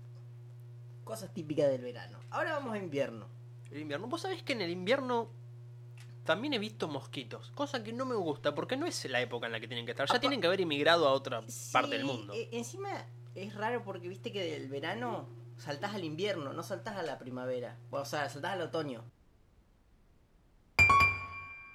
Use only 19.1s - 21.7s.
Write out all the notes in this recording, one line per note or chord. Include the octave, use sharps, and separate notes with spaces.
D7
C#6
D7